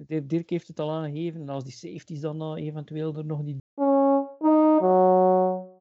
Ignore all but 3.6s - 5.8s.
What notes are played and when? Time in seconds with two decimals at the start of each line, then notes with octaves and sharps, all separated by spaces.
3.79 C#4
4.43 D#4
4.82 F#3